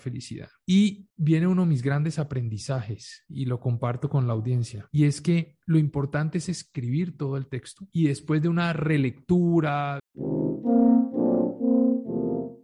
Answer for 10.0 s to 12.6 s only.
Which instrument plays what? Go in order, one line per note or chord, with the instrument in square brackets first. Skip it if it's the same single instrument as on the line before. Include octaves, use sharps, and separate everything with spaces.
[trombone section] C#2 C3 D#3
A#3 C4
A#1 A#2 F#3 A3 C4 D4
A#3 C4
E2 C3 F3 A3 A#3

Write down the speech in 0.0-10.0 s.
felicidad. Y viene uno de mis grandes aprendizajes y lo comparto con la audiencia. Y es que lo importante es escribir todo el texto y después de una relectura,